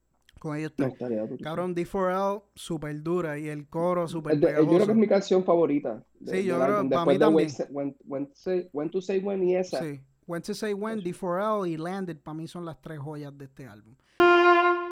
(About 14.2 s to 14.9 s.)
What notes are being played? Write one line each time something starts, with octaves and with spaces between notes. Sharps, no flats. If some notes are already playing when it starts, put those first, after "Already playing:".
Already playing: F4